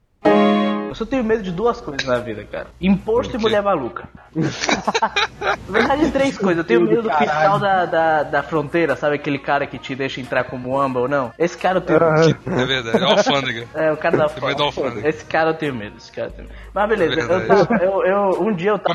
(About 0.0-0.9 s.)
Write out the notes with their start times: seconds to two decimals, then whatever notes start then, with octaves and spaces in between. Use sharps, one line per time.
0.25 G#3 D#4 F4 G#4 C#5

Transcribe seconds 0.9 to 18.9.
Eu só tenho medo de duas coisas na vida, cara: imposto e mulher maluca. Na verdade, três coisas. Eu tenho medo do fiscal da, da, da fronteira, sabe aquele cara que te deixa entrar como amba ou não? Esse cara eu tenho medo. É verdade. É alfândega. É, o cara da alfândega. Esse cara eu tenho medo, esse cara eu tenho medo. Mas beleza, É eu, tava, eu, eu- um dia eu tava.